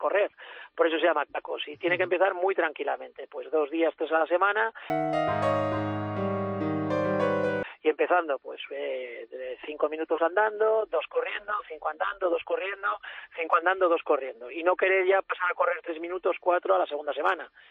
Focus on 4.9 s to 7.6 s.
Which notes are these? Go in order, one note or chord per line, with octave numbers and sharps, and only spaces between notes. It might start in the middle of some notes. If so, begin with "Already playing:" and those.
Already playing: D#3 E5 F#5
D#5 F5
G#2
C#5 D#5
G#2
G3
D#3
C5 D5
G3
B4 C#5
B4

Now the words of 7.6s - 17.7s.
y empezando pues eh, de cinco minutos andando, dos corriendo, cinco andando, dos corriendo, cinco andando, dos corriendo. Y no querer ya pasar a correr tres minutos, cuatro a la segunda semana